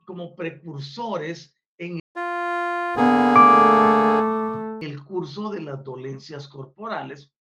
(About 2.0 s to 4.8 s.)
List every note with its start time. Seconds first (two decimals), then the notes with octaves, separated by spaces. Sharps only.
2.16 F4
2.97 D3 A#3 B3 G#4
3.36 A3 D6